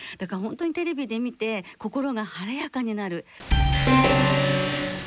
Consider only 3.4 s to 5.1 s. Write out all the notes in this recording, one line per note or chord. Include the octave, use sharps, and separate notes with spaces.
C#3 G5
D2
C4
A2 F#3 D4